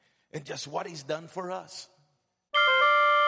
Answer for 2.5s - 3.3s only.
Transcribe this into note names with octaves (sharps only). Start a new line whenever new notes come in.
D5 F6 C7 G7
C5
D5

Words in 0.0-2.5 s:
and just what He's done for us.